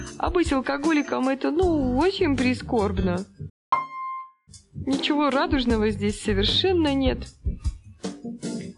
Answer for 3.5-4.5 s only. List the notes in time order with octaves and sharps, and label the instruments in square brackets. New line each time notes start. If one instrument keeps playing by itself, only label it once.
[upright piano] C6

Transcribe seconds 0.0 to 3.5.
А быть алкоголиком это, ну, очень прискорбно.